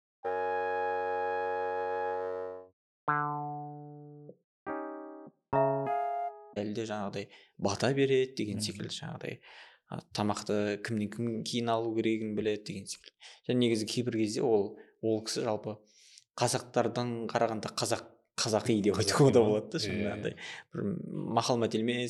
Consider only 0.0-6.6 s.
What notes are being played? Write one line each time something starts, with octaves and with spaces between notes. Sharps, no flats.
F#2 G#5
D3
C#4 D#4 G4
C#3 E5 A#5
G#4 F5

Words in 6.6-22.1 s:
әлі де жаңағыдай бата береді деген секілді жаңағыдай тамақты кімнен кім кейін алу керегін біледі деген секілді. Және негізі кейбір кезде ол ол кісі жалпы қазақтардан қарағанда қазақ қазақи деп айтуға да болады да шынында андай бір мақал мәтелмен